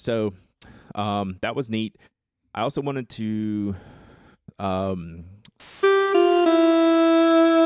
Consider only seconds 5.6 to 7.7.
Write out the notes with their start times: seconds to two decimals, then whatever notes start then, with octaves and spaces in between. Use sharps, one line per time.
5.83 G4
6.15 F4
6.46 E4